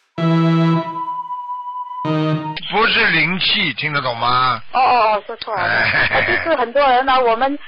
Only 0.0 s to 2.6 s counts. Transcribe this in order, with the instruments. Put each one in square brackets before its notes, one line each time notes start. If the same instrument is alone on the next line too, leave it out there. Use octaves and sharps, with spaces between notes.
[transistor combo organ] E3 [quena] B5
[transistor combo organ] D#3 [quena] A#5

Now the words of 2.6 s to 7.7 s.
不是灵气，听得懂吗？哦哦哦，说错了，就是很多人呢、我们